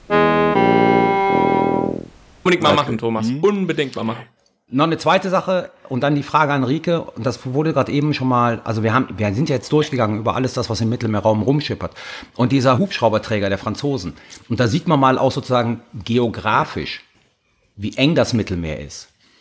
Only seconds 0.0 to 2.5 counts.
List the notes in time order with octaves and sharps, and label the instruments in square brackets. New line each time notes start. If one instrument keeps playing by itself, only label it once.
[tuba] E2 [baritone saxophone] G#3
[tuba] A#1 [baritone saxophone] G3
[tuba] E1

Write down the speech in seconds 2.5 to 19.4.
unbedingt mal okay. machen, Thomas. Mhm. Unbedingt mal machen. Noch eine zweite Sache und dann die Frage an Rike, und das wurde gerade eben schon mal, also wir haben, wir sind ja jetzt durchgegangen über alles das, was im Mittelmeerraum rumschippert. Und dieser Hubschrauberträger der Franzosen, und da sieht man mal auch sozusagen geografisch, wie eng das Mittelmeer ist.